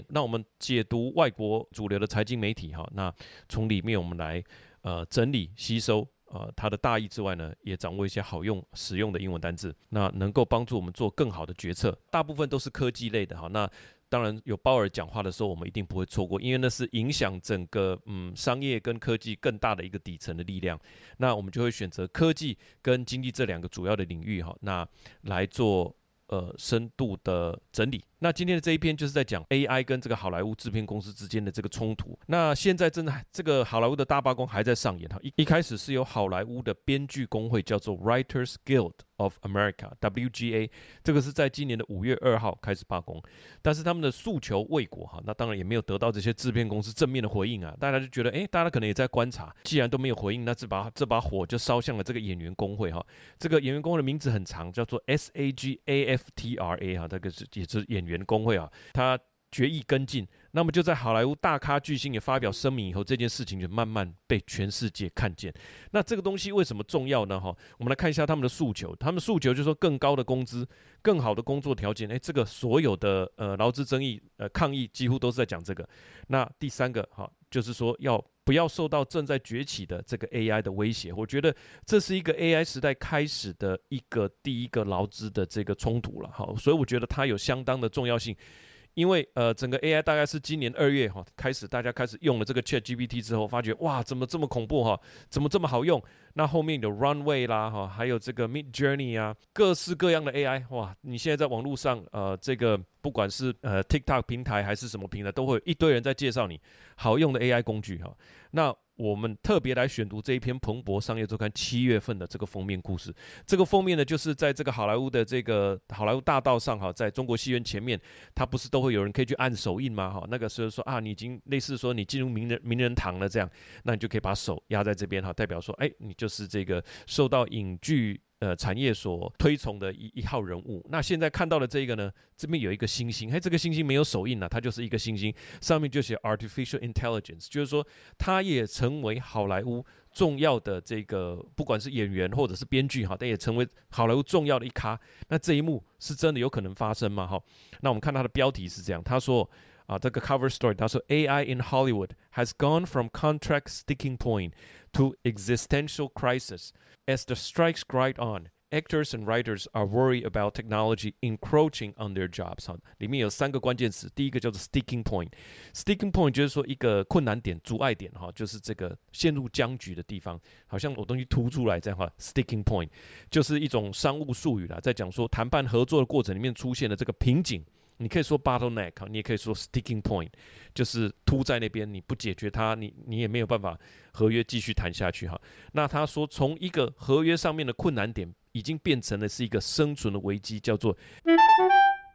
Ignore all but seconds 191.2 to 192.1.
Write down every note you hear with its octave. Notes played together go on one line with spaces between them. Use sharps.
E4
A5
A5
F#4
G5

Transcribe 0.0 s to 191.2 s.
那我们解读外国主流的财经媒体哈，那从里面我们来呃整理吸收呃它的大意之外呢，也掌握一些好用实用的英文单字，那能够帮助我们做更好的决策。大部分都是科技类的哈，那。当然，有鲍尔讲话的时候，我们一定不会错过，因为那是影响整个嗯商业跟科技更大的一个底层的力量。那我们就会选择科技跟经济这两个主要的领域哈，那来做呃深度的整理。那今天的这一篇就是在讲 AI 跟这个好莱坞制片公司之间的这个冲突。那现在正在这个好莱坞的大罢工还在上演哈，一一开始是由好莱坞的编剧工会叫做 Writers Guild。Of America WGA，这个是在今年的五月二号开始罢工，但是他们的诉求未果哈，那当然也没有得到这些制片公司正面的回应啊。大家就觉得，诶，大家可能也在观察，既然都没有回应，那这把这把火就烧向了这个演员工会哈。这个演员工会的名字很长，叫做 SAGAFTRA 哈，这个是也是演员工会啊，他。决议跟进，那么就在好莱坞大咖巨星也发表声明以后，这件事情就慢慢被全世界看见。那这个东西为什么重要呢？哈，我们来看一下他们的诉求。他们诉求就是说更高的工资、更好的工作条件。诶，这个所有的呃劳资争议、呃抗议几乎都是在讲这个。那第三个哈，就是说要不要受到正在崛起的这个 AI 的威胁？我觉得这是一个 AI 时代开始的一个第一个劳资的这个冲突了。哈，所以我觉得它有相当的重要性。因为呃，整个 AI 大概是今年二月哈开始，大家开始用了这个 ChatGPT 之后，发觉哇，怎么这么恐怖哈？怎么这么好用？那后面的 Runway 啦哈，还有这个 Mid Journey 啊，各式各样的 AI 哇！你现在在网络上呃，这个不管是呃 TikTok 平台还是什么平台，都会有一堆人在介绍你 好用的 AI 工具哈。那我们特别来选读这一篇《彭博商业周刊》七月份的这个封面故事。这个封面呢，就是在这个好莱坞的这个好莱坞大道上哈，在中国戏院前面，它不是都会有人可以去按手印吗？哈，那个时候说啊，你已经类似说你进入名人名人堂了这样，那你就可以把手压在这边哈，代表说，哎，你就是这个受到影剧。呃，产业所推崇的一一号人物。那现在看到的这个呢，这边有一个星星，嘿，这个星星没有手印了，它就是一个星星，上面就写 artificial intelligence，就是说 它也成为好莱坞重要的这个，不管是演员或者是编剧哈，但也成为好莱坞重要的一咖。那这一幕是真的有可能发生吗？哈，那我们看它的标题是这样，他说 啊，这个 cover story，他说 AI in Hollywood has gone from contract sticking point to existential crisis。As the strikes grind on, actors and writers are worried about technology encroaching on their jobs。哈，里面有三个关键词，第一个叫做 sticking point。sticking point 就是说一个困难点、阻碍点，哈，就是这个陷入僵局的地方，好像有东西凸出来这样哈。sticking point 就是一种商务术语啦，在讲说谈判合作的过程里面出现的这个瓶颈。你可以说 bottleneck，你也可以说 sticking point，就是凸在那边，你不解决它，你你也没有办法合约继续谈下去哈。那他说，从一个合约上面的困难点，已经变成了是一个生存的危机，叫做